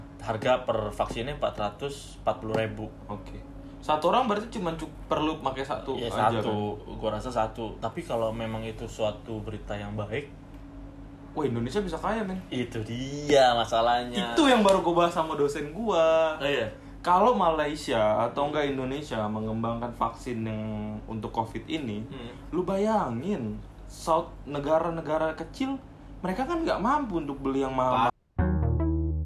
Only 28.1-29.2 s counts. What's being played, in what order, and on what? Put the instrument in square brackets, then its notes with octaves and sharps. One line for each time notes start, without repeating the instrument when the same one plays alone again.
[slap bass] D#2 [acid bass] F#3
[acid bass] A#2
E4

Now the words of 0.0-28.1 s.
harga per vaksinnya 440 ribu Oke. Satu orang berarti cuma cu- perlu pakai satu ya aja satu kan? gua rasa satu tapi kalau memang itu suatu berita yang baik Wah, Indonesia bisa kaya, men. itu dia masalahnya Itu yang baru gue bahas sama dosen gua. oh, iya Kalau Malaysia atau enggak Indonesia mengembangkan vaksin yang untuk COVID ini, Hmm. lu bayangin, South negara-negara kecil mereka kan nggak mampu untuk beli yang mahal-mahal.